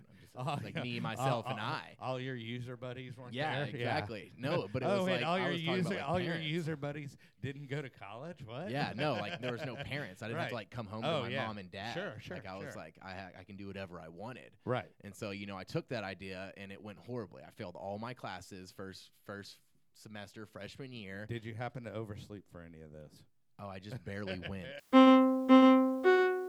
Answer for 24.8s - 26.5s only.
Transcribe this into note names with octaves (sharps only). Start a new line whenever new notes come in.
C4
C4
F#4